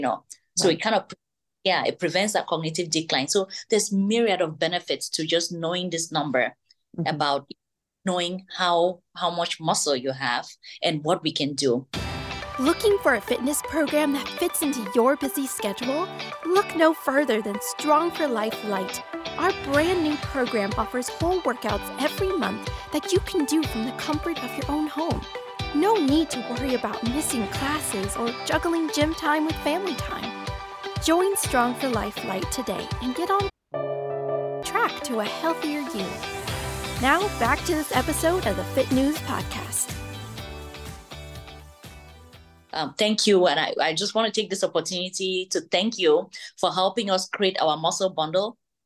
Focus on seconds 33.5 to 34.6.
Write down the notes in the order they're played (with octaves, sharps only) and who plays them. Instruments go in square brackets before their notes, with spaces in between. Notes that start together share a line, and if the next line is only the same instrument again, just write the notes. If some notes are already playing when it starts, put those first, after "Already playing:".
[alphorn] C#3 [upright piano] D5
[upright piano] E5
D5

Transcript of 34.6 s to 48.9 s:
track to a healthier you. Now, back to this episode of the Fit News Podcast. Um, thank you. And I, I just want to take this opportunity to thank you for helping us create our muscle bundle